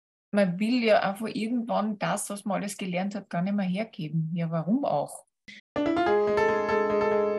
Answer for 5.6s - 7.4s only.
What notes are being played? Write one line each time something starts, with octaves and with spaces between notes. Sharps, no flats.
D4
E4
F4
G#3 G#4
G#3
A4
G#3
G#3 A4
G#3
A4
G#3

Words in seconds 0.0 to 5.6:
man will ja einfach irgendwann das, was man alles gelernt hat, gar nicht mehr hergeben. Ja, warum auch?